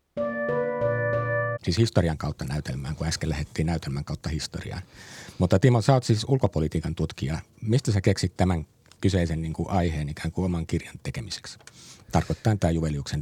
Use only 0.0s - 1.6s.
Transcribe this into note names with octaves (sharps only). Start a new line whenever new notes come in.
A#3 D5
D3 B4
A#2 D5
A#2 D5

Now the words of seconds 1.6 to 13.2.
siis historian kautta näytelmään, kun äsken lähdettiin näytelmän kautta historiaan. Mutta Timo, sä oot siis ulkopolitiikan tutkija. Mistä sä keksit tämän kyseisen niin kuin aiheen ikään kuin oman kirjan tekemiseksi? Tarkoittaa tämä Juveliuksen